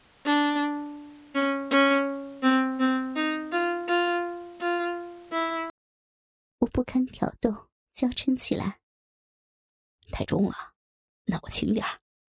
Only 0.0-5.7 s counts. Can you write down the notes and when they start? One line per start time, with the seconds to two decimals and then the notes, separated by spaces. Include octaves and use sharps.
0.26 D4
1.34 C#4
1.71 C#4
2.43 C4
2.79 C4
3.16 D#4
3.52 F4
3.88 F4
4.61 F4
5.33 E4